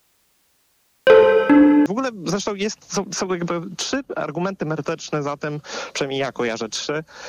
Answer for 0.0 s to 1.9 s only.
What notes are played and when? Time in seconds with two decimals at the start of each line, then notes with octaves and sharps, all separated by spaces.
1.07 A4 C5
1.50 D4